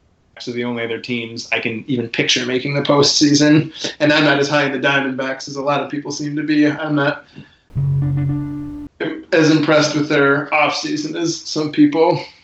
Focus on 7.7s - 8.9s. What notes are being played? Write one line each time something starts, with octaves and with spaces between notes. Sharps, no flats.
F#2 C#3
D4
D4
D4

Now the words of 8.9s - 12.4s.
as impressed with their offseason as some people.